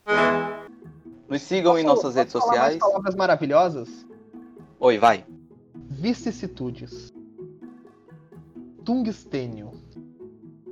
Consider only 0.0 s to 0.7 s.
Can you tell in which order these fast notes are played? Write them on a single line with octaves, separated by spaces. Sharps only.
G#3 E2 E3